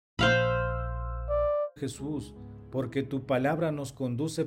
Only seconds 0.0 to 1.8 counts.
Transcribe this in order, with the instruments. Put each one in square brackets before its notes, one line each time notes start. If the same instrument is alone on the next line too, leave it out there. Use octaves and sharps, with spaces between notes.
[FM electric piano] A#1 E6 [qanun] C5 F5 B5
[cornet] D5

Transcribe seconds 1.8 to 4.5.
Jesús, porque tu palabra nos conduce